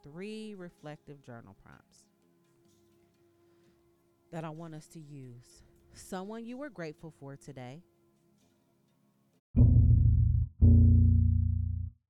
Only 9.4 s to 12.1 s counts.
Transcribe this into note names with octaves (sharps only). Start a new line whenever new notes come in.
E1 A#1 A2 B3
A#1 F2 A#3